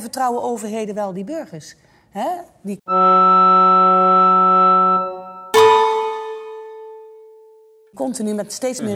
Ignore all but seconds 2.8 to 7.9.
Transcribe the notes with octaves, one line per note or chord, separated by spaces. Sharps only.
F#3 E6
A4 B5 C6 D#6